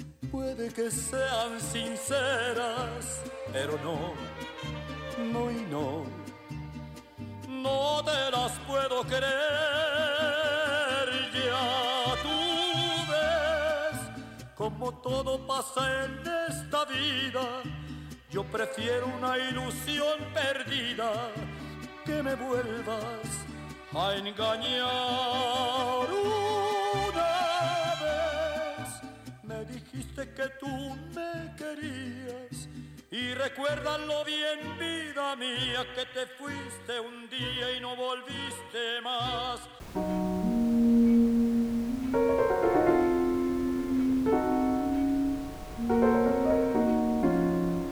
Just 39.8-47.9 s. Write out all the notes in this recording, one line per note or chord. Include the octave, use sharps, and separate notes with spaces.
F#3 D#4 F#4
A#3
C4
A#4 C#5
C#5
A4 C5
F#4 A#4
F4 A4
D#4 F#4
C4 F4 A4
C4
A4
C4 D#4 F#4
C#4
A#3
F#4 A#4
A4 C5
A#4 C#5
C4 A#4 C#5
D#5
A#4 C#5
A#3 D#4 F#4
F3 C#4 F4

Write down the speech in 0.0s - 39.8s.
puede que sean sinceras, pero no, no y no, no te las puedo creer como todo pasa en esta vida, yo prefiero una ilusión perdida que me vuelvas a engañar una vez. Me dijiste que tú me querías y recuérdalo bien, vida mía, que te fuiste un día y no volviste más.